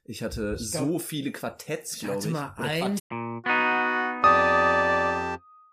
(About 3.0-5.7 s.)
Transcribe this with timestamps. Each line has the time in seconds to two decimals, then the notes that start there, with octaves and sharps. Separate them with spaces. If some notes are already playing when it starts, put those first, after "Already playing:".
3.12 A#2
3.46 B3 D#4 F#4
4.24 F2 G4 D5 A5 D#6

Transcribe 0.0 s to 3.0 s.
Ich hatte glaub, so viele Quartetts, Ich glaube hatte ich. mal Oder eins.